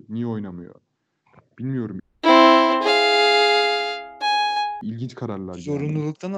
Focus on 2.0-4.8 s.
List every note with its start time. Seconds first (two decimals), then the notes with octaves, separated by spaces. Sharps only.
2.24 C4 E4
2.83 G#4 F5
4.21 G#5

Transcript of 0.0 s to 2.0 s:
Niye oynamıyor? Bilmiyorum.